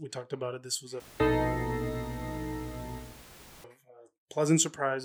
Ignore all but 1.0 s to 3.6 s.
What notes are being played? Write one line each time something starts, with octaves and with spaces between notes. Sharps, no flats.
A#1 B2 D#4 A4 A#6 C7